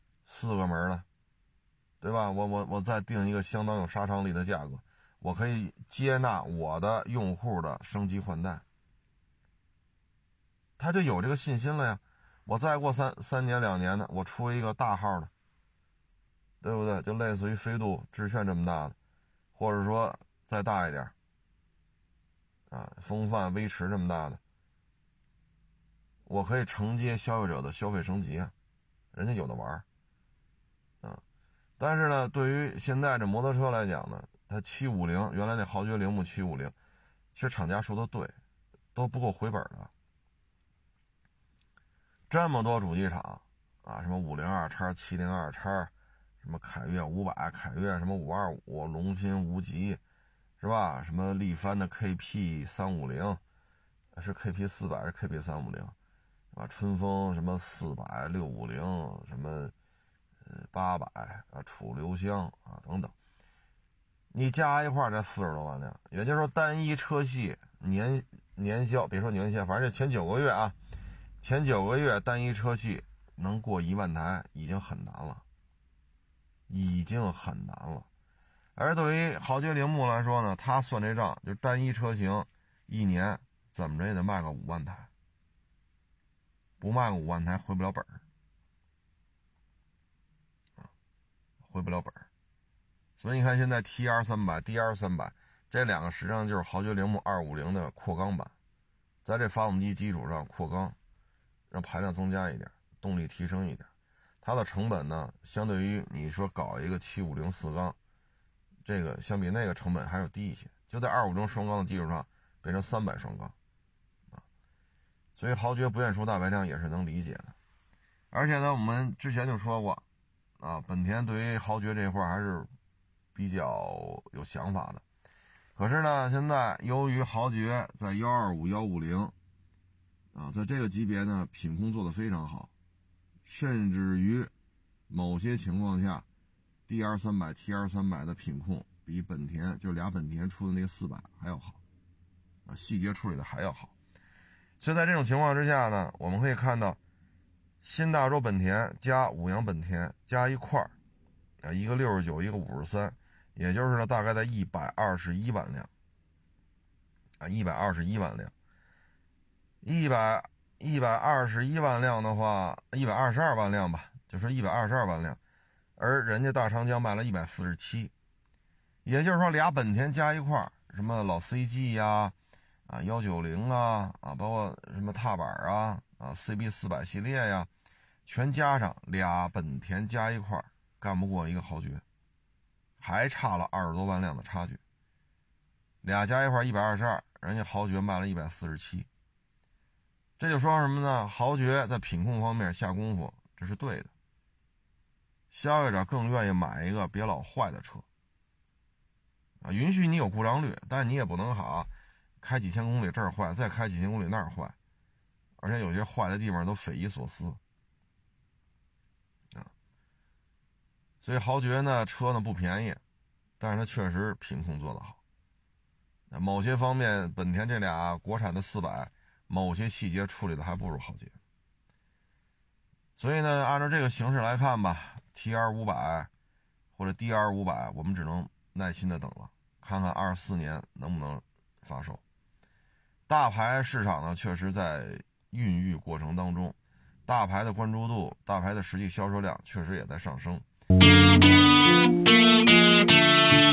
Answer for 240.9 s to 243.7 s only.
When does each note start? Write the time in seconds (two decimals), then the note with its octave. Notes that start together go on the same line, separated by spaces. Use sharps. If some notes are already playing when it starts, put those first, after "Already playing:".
Already playing: F#2
241.01 D3 A#3
241.42 B3 D4
241.85 F3
242.26 A3 A#3
242.68 F3 G#3
243.09 D3 A3
243.52 D3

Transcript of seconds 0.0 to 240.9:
四个门的，对吧？我我我再定一个相当有杀伤力的价格。我可以接纳我的用户的升级换代，他就有这个信心了呀。我再过三三年两年的，我出一个大号的，对不对？就类似于飞度、致炫这么大的，或者说再大一点，啊，风范、威驰这么大的，我可以承接消费者的消费升级啊，人家有的玩儿，啊。但是呢，对于现在这摩托车来讲呢。它七五零，原来那豪爵铃木七五零，其实厂家说的对，都不够回本的。这么多主机厂啊，什么五零二叉、七零二叉，什么凯越五百、凯越什么五二五、龙芯无极，是吧？什么力帆的 KP 三五零，是 KP 四百还是 KP 三五零？啊，春风什么四百六五零，什么呃八百啊，楚留香啊等等，你加一块才四十多万辆，也就是说单一车系年年销，别说年销，反正就前九个月啊。前九个月单一车系能过一万台已经很难了，已经很难了。而对于豪爵铃木来说呢，他算这账，就单一车型一年怎么着也得卖个五万台，不卖个五万台回不了本儿，回不了本儿。所以你看现在 T R 三百、D R 三百 这两个实际上就是豪爵铃木二五零的扩缸版，在这发动机基础上扩缸。让排量增加一点，动力提升一点，它的成本呢，相对于你说搞一个七五零四缸，这个相比那个成本还要低一些。就在二五零双缸的基础上变成三百双缸，啊，所以豪爵不愿出大排量也是能理解的。而且呢，我们之前就说过，啊，本田对于豪爵这块还是比较有想法的。可是呢，现在由于豪爵在幺二五幺五零。啊，在这个级别呢，品控做得非常好，甚至于某些情况下，D R 三百、T R 三百的品控比本田就俩本田出的那个四百还要好，啊，细节处理的还要好。所以在这种情况之下呢，我们可以看到，新大洲本田加五羊本田加一块儿，啊，一个六十九，一个五十三，也就是呢，大概在一百二十一万辆，啊，一百二十一万辆。一百一百二十一万辆的话，一百二十二万辆吧，就是一百二十二万辆，而人家大长江卖了一百四十七，也就是说俩本田加一块，什么老 CG 呀，啊幺九零啊，啊包括什么踏板啊，啊 CB 四百系列呀，全加上俩本田加一块，干不过一个豪爵，还差了二十多万辆的差距，俩加一块一百二十二，人家豪爵卖了一百四十七。这就说什么呢？豪爵在品控方面下功夫，这是对的。消费者更愿意买一个别老坏的车啊，允许你有故障率，但你也不能好，开几千公里这儿坏，再开几千公里那儿坏，而且有些坏的地方都匪夷所思啊。所以豪爵呢，车呢不便宜，但是它确实品控做得好。某些方面，本田这俩国产的四百。某些细节处理的还不如豪杰，所以呢，按照这个形式来看吧，T R 五百 或者 D R 五百，我们只能耐心的等了，看看二四年能不能 发售。大牌市场呢，确实在孕育过程当中，大牌的关注度、大牌的实际销售量确实也在上升，